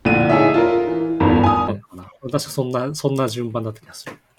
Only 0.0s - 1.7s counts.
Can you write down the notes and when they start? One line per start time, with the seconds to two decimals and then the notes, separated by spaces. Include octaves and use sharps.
0.05 A#1 A2 D3 D#7
0.30 D#4 E4 G#4 A4 C#5 E5
0.54 F4 A#4
0.88 E3
1.20 G1 E2 G2 D#3
1.43 G#5 D#6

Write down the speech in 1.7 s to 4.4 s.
うんんかな確かそんな、そんな順番だった気がする。